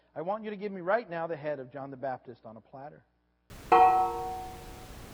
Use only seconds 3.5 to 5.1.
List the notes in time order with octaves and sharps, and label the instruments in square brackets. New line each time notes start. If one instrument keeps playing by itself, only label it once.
[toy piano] F4 A#4 F#5 A5 A#5 C#6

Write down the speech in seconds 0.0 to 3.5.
I want you to give me right now the head of John the Baptist on a platter.